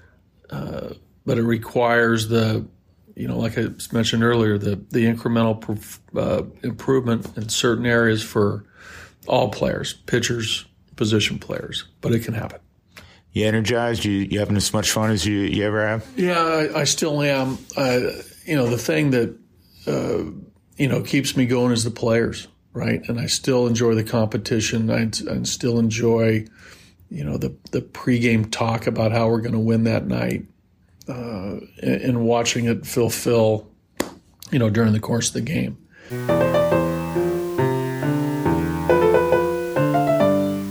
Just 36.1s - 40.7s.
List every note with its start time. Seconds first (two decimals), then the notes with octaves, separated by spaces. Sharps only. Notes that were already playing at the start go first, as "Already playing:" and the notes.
Already playing: B2
36.29 E2 D5
36.41 C5
36.54 D5
36.72 E2 C5
37.15 F3
37.58 C3
38.03 D3
38.46 E2
38.89 F3 B4
39.01 A4
39.14 B4
39.32 F3 B4
39.76 D3 C5
39.94 F5
40.07 E5
40.20 G2 D5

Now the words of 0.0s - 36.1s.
uh, but it requires the you know like I mentioned earlier the the incremental uh, improvement in certain areas for all players, pitchers, position players. But it can happen you energized? You you having as much fun as you, you ever have? Yeah, I, I still am. Uh, you know, the thing that uh, you know keeps me going is the players, right? And I still enjoy the competition. I, still enjoy, you know, the the pregame talk about how we're going to win that night, uh, and, and, watching it fulfill, you know, during the course of the game.